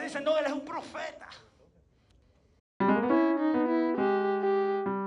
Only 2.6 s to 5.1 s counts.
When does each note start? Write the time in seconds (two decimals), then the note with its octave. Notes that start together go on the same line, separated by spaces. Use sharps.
2.80 G3
2.88 G#3
2.95 A#3
3.03 B3
3.10 C#4 E4
3.40 D#4
3.54 B3
3.68 E4
3.97 G#3 G4
4.41 G4
4.86 G3